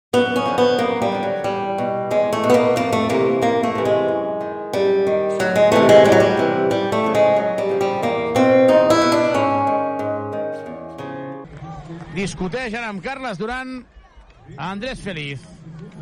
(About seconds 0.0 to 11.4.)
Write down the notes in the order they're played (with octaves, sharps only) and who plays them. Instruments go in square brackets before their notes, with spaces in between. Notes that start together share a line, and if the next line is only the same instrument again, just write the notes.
[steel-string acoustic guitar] F#2 B3
C#4
D3 F3
B3
F#2 A#3
G3
D3 F3
F#3
E2 G3
B2
E2 G#3
A3
B2
B3
A#3
F2 A#3
A3
C3 E3 A#3
F2 A#3
A3
C3 E3
G#3
F#2
D#3
F#2 G3
D#3
D2 F#3
G#3
C3 E3 A3
G#3
D2 G3
F#3
G3
C3 E3
F#2 G3
A3
C#3 F3
G#3
F#2 F#3
G3
C#3 F3
G3
E2 A#3
B2 C4
E2 D#4
E4
B2
D4
G#2 C#4
D#3
G#2
D#3
E2
C#3 F3